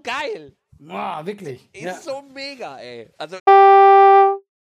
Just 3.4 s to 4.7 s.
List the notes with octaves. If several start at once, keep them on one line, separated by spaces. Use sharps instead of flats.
G4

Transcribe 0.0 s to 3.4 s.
geil. Oh, wirklich. Ist ja. so mega, ey. Also